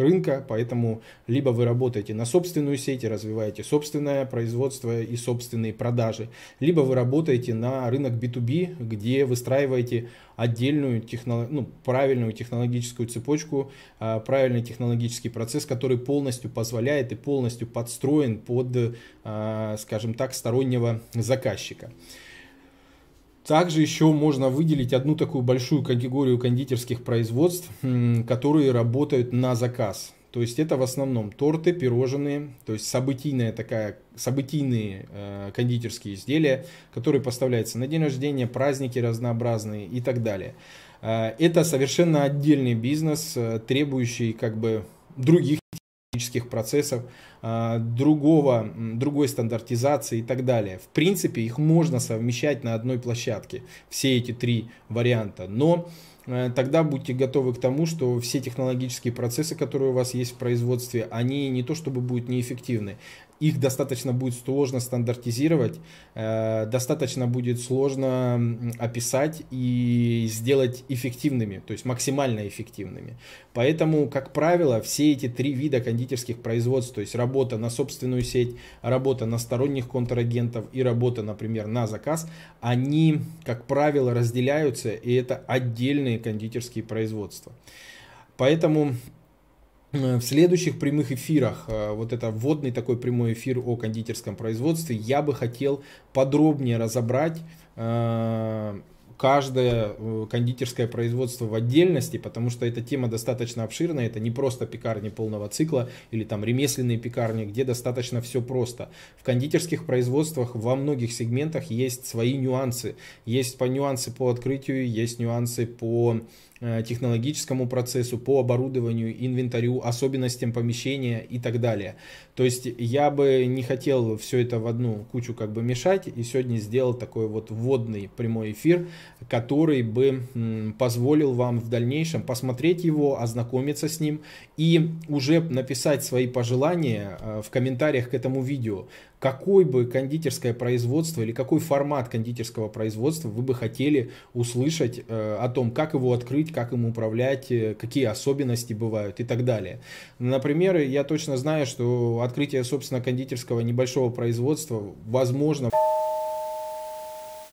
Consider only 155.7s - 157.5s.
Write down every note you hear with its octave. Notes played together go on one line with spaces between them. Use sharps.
D#5 A5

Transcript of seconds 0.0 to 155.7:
рынка, поэтому либо вы работаете на собственную сеть и развиваете собственное производство и собственные продажи, либо вы работаете на рынок B2B, где выстраиваете отдельную технолог... ну, правильную технологическую цепочку, а, правильный технологический процесс, который полностью позволяет и полностью подстроен под, а, скажем так, стороннего заказчика. Также еще можно выделить одну такую большую категорию кондитерских производств, которые работают на заказ. То есть это в основном торты, пирожные, то есть событийная такая, событийные э, кондитерские изделия, которые поставляются на день рождения, праздники разнообразные и так далее. Э, это совершенно отдельный бизнес, э, требующий как бы других технических процессов, а, другого, другой стандартизации и так далее. В принципе, их можно совмещать на одной площадке, все эти три варианта. Но э, тогда будьте готовы к тому, что все технологические процессы, которые у вас есть в производстве, они не то чтобы будут неэффективны, их достаточно будет сложно стандартизировать, э, достаточно будет сложно описать и сделать эффективными, то есть максимально эффективными. Поэтому, как правило, все эти три вида кондитерских производств, то есть работа на собственную сеть, работа на сторонних контрагентов и работа, например, на заказ, они, как правило, разделяются, и это отдельные кондитерские производства. Поэтому в следующих прямых эфирах, э, вот это вводный такой прямой эфир о кондитерском производстве, я бы хотел подробнее разобрать э, каждое кондитерское производство в отдельности, потому что эта тема достаточно обширная, это не просто пекарни полного цикла или там ремесленные пекарни, где достаточно все просто. В кондитерских производствах во многих сегментах есть свои нюансы. Есть по нюансы по открытию, есть нюансы по Э, технологическому процессу, по оборудованию, инвентарю, особенностям помещения и так далее. То есть я бы не хотел все это в одну кучу как бы мешать и сегодня сделал такой вот вводный прямой эфир, который бы позволил вам в дальнейшем посмотреть его, ознакомиться с ним и уже написать свои пожелания э, в комментариях к этому видео какой бы кондитерское производство или какой формат кондитерского производства вы бы хотели услышать э, о том, как его открыть, как им управлять, э, какие особенности бывают и так далее. Например, я точно знаю, что открытие, собственно, кондитерского небольшого производства, возможно,